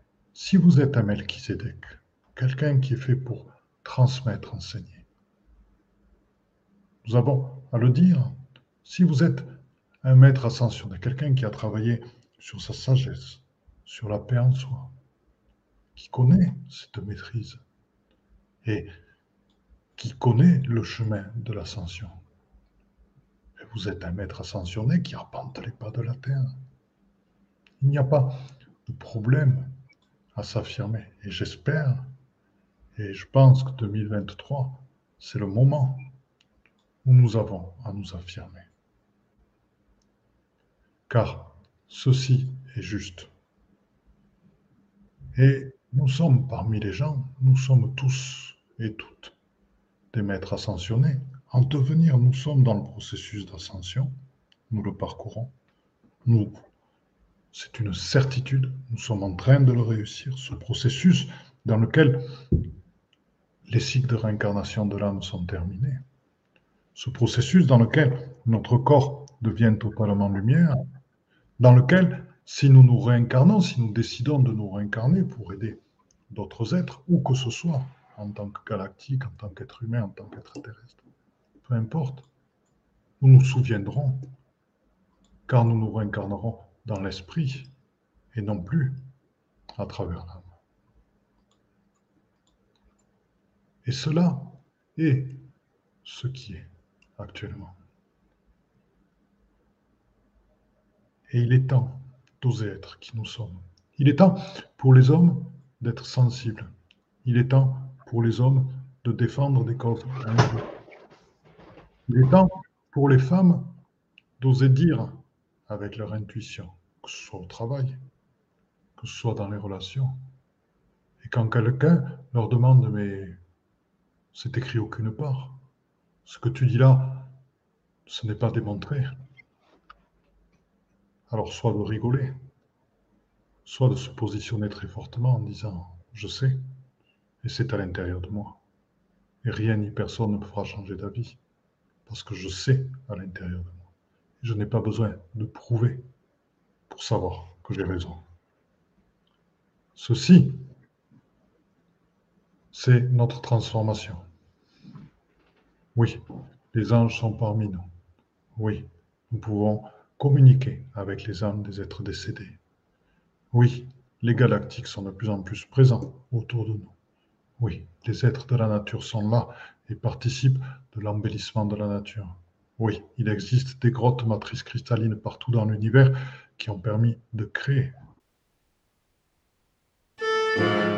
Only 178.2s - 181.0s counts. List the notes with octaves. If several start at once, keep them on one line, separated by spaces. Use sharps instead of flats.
A4
G#2 F3 G#3